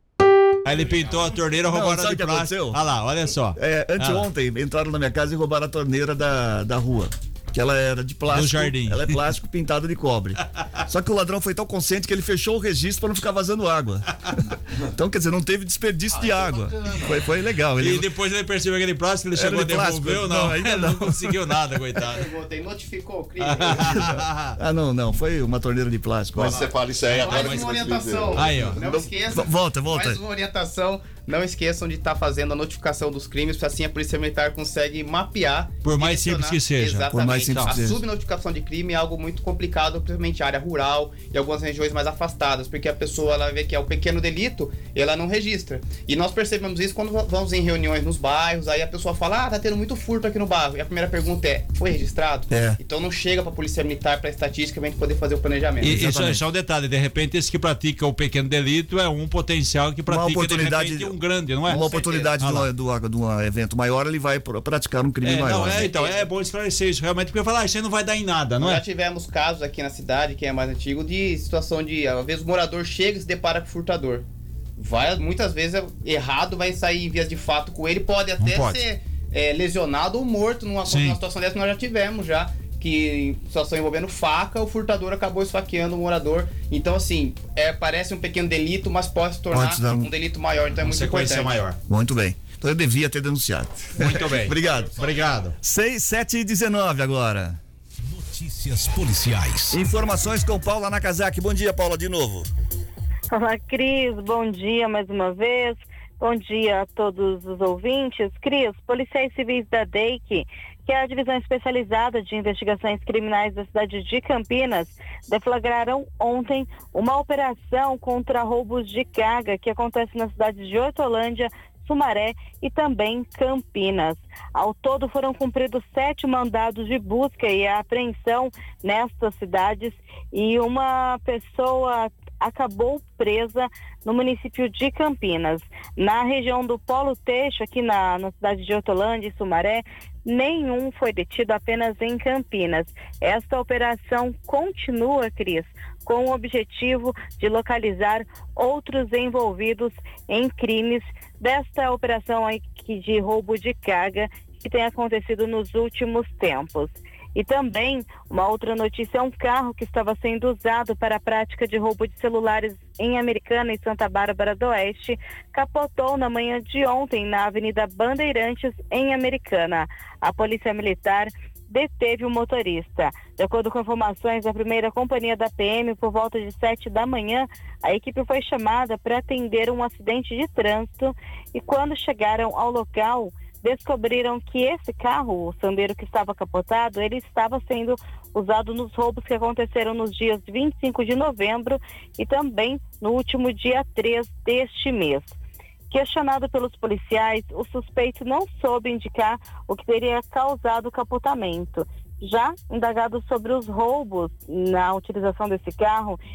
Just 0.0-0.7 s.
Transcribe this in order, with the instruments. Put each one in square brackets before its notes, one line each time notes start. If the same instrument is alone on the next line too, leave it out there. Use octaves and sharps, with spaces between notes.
[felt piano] G4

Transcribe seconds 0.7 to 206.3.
Aí ele pintou a torneira, Não, roubaram sabe de o que plástico. aconteceu? Olha lá, olha só. É, anteontem entraram na minha casa e roubaram a torneira da, da rua. Que ela era de plástico. Do jardim. Ela é plástico pintado de cobre. Só que o ladrão foi tão consciente que ele fechou o registro para não ficar vazando água. então, quer dizer, não teve desperdício de água. Foi, foi legal. E Ele, depois ele percebeu aquele plástico, ele chegou a de plástico? devolver ou não? Não, ainda não. não conseguiu nada, coitado. Perguntei, notificou o crime? ah, não, não. Foi uma torneira de plástico. Quando você fala isso aí, agora Mais uma orientação. Aí, ó. Não esqueça. Volta, volta. Mais uma orientação. Não esqueçam de estar fazendo a notificação dos crimes, para assim a Polícia Militar consegue mapear. Por mais simples que seja. Exatamente. Por mais simples a que seja. subnotificação de crime é algo muito complicado, principalmente área rural e algumas regiões mais afastadas, porque a pessoa ela vê que é um pequeno delito, ela não registra. E nós percebemos isso quando vamos em reuniões nos bairros, aí a pessoa fala: "Ah, tá tendo muito furto aqui no bairro". E a primeira pergunta é: "Foi registrado?". É. Então não chega para a Polícia Militar para estatística pra gente poder fazer o planejamento. E isso é Exatamente. só um detalhe, de repente esse que pratica o pequeno delito é um potencial que pratica de oportunidade- repente um grande, não é? uma oportunidade Ah de, um- do, de um evento maior, ele vai pr- praticar um crime É, maior. não, é, né? então, é bom esclarecer isso realmente, porque falar, ah, isso aí não vai dar em nada, não Nós é? já tivemos casos aqui na cidade, que é mais antigo, de situação de, às vezes, o morador chega e se depara com o furtador. Vai, muitas vezes, é errado, vai sair em vias de fato com ele, pode até pode. ser é, lesionado ou morto numa, numa situação dessa, nós já tivemos já. Que em situação envolvendo faca, o furtador acabou esfaqueando o morador. Então, assim, é, parece um pequeno delito, mas pode se tornar dar um- delito maior. Então é muito importante. maior. Muito bem. Então eu devia ter denunciado. Muito bem. Obrigado. Obrigado. 6, 7 e 19 agora. Notícias policiais. Informações com Paula Nakazaki. Bom dia, Paula, de novo. Olá, Cris. Bom dia mais uma vez. Bom dia a todos os ouvintes. Cris, policiais civis da DEIC, que é a divisão especializada de investigações criminais da cidade de Campinas, deflagraram ontem uma operação contra roubos de carga que acontece na cidade de Hortolândia, Sumaré e também Campinas. Ao todo foram cumpridos sete mandados de busca e apreensão nestas cidades e uma pessoa acabou presa no município de Campinas. Na região do Polo Teixo, aqui na, na cidade de Hortolândia e Sumaré, nenhum foi detido apenas em Campinas. Esta operação continua, Cris, com o objetivo de localizar outros envolvidos em crimes desta operação aí que- de roubo de carga que tem acontecido nos últimos tempos. E também, uma outra notícia, é um carro que estava sendo usado para a prática de roubo de celulares em Americana e Santa Bárbara do Oeste, capotou na manhã de ontem na Avenida Bandeirantes, em Americana. A Polícia Militar deteve o motorista. De acordo com informações da primeira companhia da PM, por volta de sete da manhã, a equipe foi chamada para atender um acidente de trânsito e quando chegaram ao local, descobriram que esse carro, o Sandero que estava capotado, ele estava sendo usado nos roubos que aconteceram nos dias 25 de novembro e também no último dia 3 deste mês. Questionado pelos policiais, o suspeito não soube indicar o que teria causado o capotamento. Já indagado sobre os roubos na utilização desse carro,